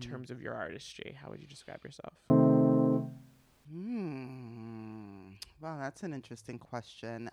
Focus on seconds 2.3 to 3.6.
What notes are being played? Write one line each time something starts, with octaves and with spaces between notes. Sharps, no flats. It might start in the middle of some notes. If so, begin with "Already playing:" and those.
Already playing: C3 D#3 A3 C4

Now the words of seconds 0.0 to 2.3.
terms of your artistry? How would you describe yourself?